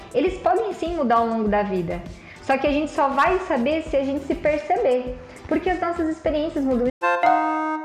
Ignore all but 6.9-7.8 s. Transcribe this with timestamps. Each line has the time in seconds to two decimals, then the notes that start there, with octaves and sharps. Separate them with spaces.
7.02 F4 C5 A5
7.23 D#4 F5 F#5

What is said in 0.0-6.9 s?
eles podem sim mudar ao longo da vida, só que a gente só vai saber se a gente se perceber. Porque as nossas experiências mudam.